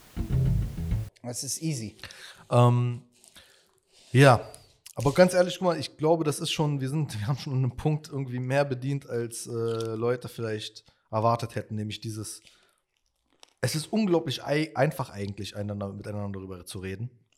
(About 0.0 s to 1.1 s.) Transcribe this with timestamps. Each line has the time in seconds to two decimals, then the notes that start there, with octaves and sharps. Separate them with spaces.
0.17 A#3 E4
0.30 E2 C3
0.45 G#1 E3
0.62 D2
0.77 E2
0.91 A2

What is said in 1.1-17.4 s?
Das ist easy. Ähm, ja, aber ganz ehrlich, guck mal, ich glaube, das ist schon, wir sind, wir haben schon einen Punkt irgendwie mehr bedient, als äh, Leute vielleicht erwartet hätten, nämlich dieses. Es ist unglaublich ei einfach eigentlich, einander, miteinander darüber zu reden.